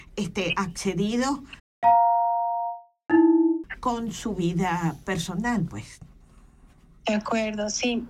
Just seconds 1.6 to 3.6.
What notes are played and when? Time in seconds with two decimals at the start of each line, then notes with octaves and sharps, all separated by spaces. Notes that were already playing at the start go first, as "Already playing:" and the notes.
1.83 F5 A#5
3.10 D#4 E4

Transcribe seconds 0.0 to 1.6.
este, accedido